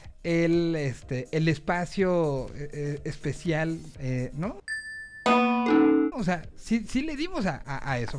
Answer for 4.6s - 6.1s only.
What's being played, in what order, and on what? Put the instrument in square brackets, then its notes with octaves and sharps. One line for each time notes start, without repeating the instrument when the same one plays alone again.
[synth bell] A6
[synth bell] A#3 [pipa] B3
[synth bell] C#4 D#4 A4